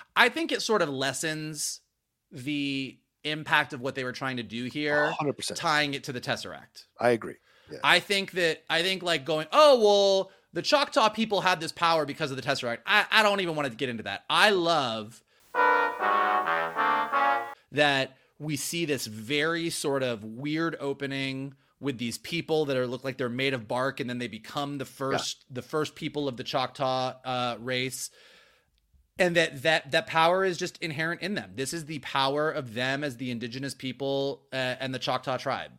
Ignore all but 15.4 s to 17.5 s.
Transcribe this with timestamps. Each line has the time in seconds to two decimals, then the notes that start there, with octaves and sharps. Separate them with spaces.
15.55 F2 D4 A#4 B4
16.00 G#2 G3 G#3 F#4
16.45 E2
16.75 D3 A3 A#3 C4 D4
17.12 A#2 C#4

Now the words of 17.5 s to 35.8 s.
that we see this very sort of weird opening with these people that are look like they're made of bark, and then they become the first the first people of the Choctaw uh, race. And that that that power is just inherent in them. This is the power of them as the indigenous people uh, and the Choctaw tribe.